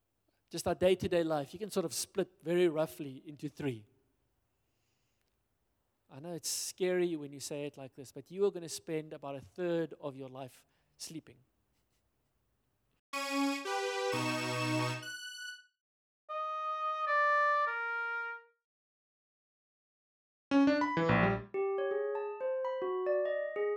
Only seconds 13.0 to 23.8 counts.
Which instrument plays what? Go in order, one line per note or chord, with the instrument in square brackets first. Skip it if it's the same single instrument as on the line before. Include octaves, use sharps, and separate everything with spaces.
[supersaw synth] C#4 C#6 D#7
G4 B4
B2 D#4 C#6 E7
F#6
[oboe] D#5
D5
A#4
[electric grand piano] C#4
D4
B5
E3
A#1
G3
[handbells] G4
C#5
G#4
A5
C5
B5
F#4
D5
D#5
G#4